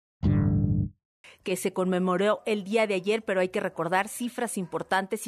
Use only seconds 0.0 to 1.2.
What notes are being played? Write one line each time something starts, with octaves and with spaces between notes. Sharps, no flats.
E1 A1 G2 D3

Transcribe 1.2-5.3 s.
que se conmemoró el día de ayer, pero hay que recordar cifras importantes